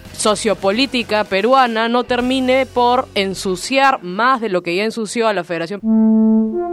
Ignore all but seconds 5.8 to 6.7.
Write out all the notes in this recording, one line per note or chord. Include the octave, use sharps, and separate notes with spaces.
A3
F4